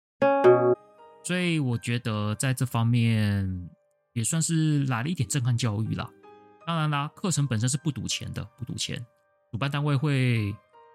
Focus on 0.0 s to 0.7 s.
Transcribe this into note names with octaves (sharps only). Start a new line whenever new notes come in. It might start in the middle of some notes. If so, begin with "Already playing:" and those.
C#4
B2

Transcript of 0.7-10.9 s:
所以我觉得在这方面也算是来了一点震撼教育啦。当然啦，课程本身是不赌钱的，不赌钱，主办单位会